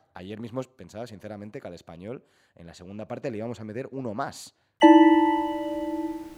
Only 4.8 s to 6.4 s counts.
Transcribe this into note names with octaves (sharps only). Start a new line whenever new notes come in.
D#4 E4 D5 A5 B6 F#7